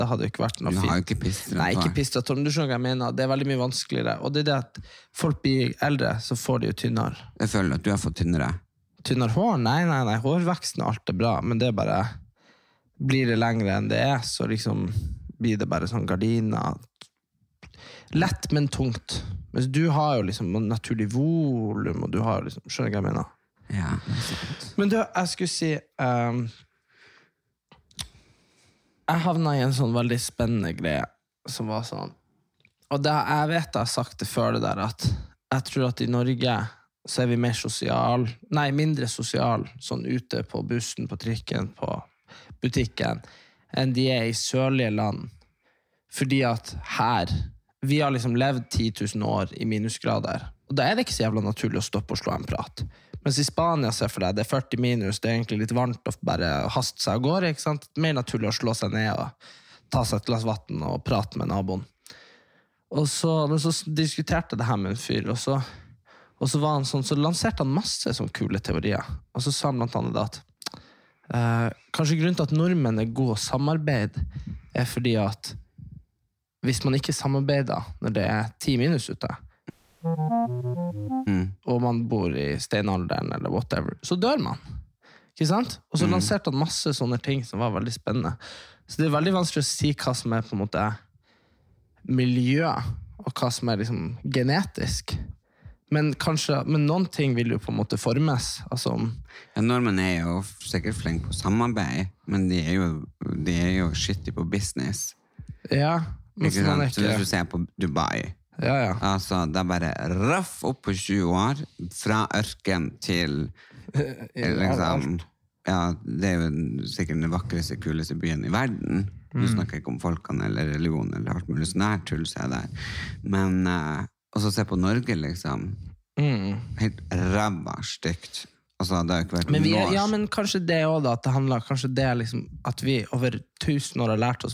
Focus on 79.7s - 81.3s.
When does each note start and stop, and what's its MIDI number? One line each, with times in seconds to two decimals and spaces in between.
80.04 80.15 52
80.17 80.29 51
80.30 80.46 58
80.47 80.61 47
80.62 80.72 47
80.75 80.92 53
80.92 81.07 44
81.09 81.20 60